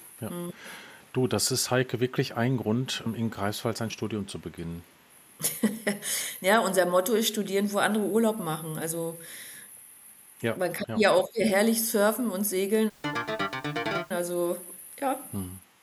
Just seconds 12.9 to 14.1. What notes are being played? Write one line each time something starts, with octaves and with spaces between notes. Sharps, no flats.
D3 D4
A#2 A#3
A2 A3
G2 G3
C3
D3
A#2 A#3
A2 A3
G3
F3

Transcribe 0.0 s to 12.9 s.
Ja. Mhm. Du, das ist Heike wirklich ein Grund, in Greifswald sein Studium zu beginnen. ja, unser Motto ist studieren, wo andere Urlaub machen. Also ja, man kann ja. auch hier herrlich surfen und segeln.